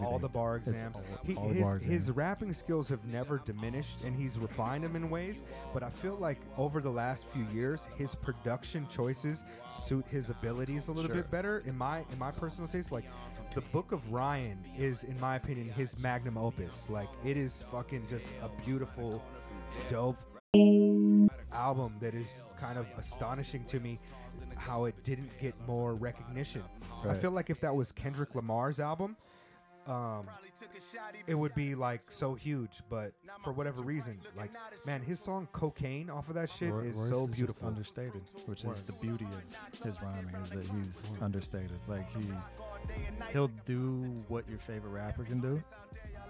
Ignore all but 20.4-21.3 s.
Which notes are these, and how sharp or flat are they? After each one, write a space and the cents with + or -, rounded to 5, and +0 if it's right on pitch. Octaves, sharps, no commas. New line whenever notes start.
G#3 -15 D#4 +25